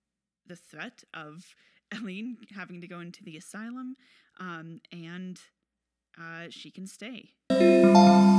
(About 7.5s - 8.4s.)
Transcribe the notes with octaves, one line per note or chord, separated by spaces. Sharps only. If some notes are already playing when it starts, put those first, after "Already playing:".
Already playing: G3 C4 C5 E5
F4
G3
F5 A5
G3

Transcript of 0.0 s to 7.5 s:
the threat of Helene having to go into the asylum, um, and uh, she can stay.